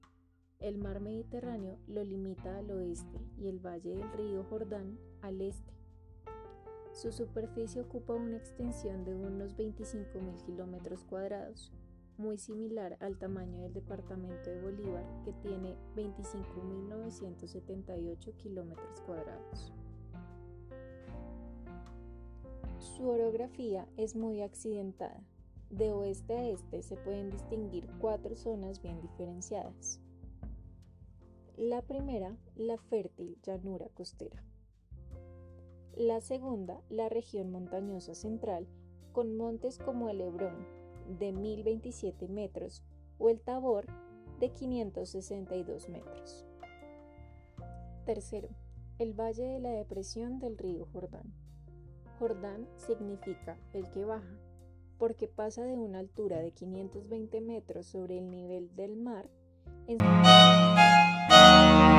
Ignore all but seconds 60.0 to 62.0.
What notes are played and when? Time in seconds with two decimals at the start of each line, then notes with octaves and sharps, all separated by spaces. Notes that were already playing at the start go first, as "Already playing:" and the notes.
Already playing: G#2 F3 G#3
60.24 D#5 F#5
60.77 F5 G#5
61.30 D#2 D#3 F#3 D#5 F#5